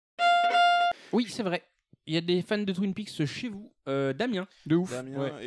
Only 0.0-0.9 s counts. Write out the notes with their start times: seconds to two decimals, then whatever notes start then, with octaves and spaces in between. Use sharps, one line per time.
0.19 F5
0.51 F5